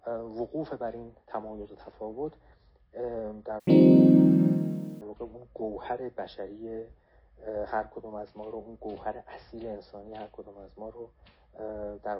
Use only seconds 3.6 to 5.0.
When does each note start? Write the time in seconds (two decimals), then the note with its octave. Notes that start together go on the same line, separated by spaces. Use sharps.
3.67 D#3 F3 G3 A#3 C4 D#4